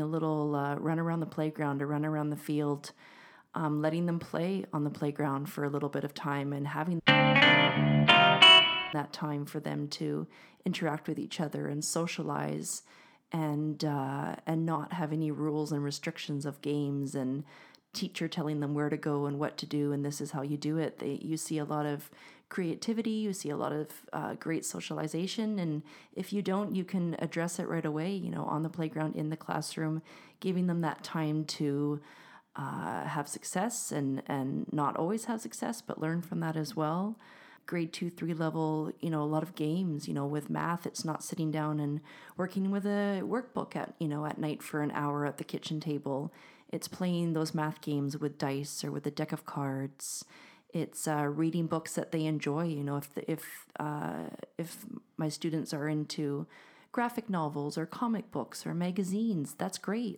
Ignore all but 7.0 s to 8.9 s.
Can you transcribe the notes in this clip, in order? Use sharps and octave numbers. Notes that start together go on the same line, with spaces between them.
D2 C4 D4
C#4
C3 D#3 G3 A#3 C4 D4
D2
C3 D#3 G3 A#3 D#4 F4
E4 F#4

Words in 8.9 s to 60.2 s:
that time for them to interact with each other and socialize and uh, and not have any rules and restrictions of games and teacher telling them where to go and what to do and this is how you do it. They, you see a lot of creativity you see a lot of uh, great socialization and if you don't you can address it right away you know on the playground in the classroom giving them that time to uh, have success and and not always have success but learn from that as well grade two three level you know a lot of games you know with math it's not sitting down and working with a workbook at you know at night for an hour at the kitchen table it's playing those math games with dice or with a deck of cards. It's uh, reading books that they enjoy. You know, if the, if uh, if my students are into graphic novels or comic books or magazines, that's great.